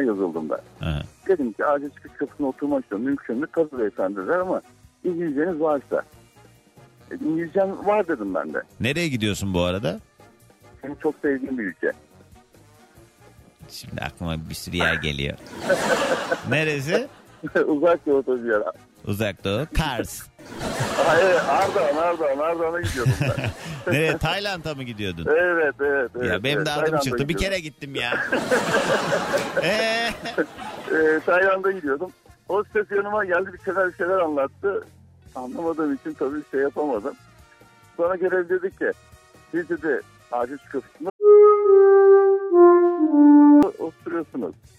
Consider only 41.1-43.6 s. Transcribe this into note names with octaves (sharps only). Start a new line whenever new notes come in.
G#4
G4
F4
D#4
D4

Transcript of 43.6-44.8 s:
oturuyorsunuz.